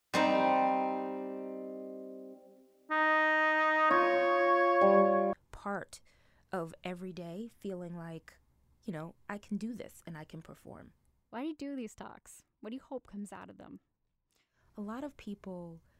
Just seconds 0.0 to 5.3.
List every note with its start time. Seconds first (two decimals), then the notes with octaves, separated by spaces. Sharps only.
0.14 G3 C4 D#4
2.91 D#4
3.91 F4 C#5
4.81 G3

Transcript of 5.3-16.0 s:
part of every day feeling like, you know, I can do this and I can perform. Why do you do these talks? What do you hope comes out of them? A lot of people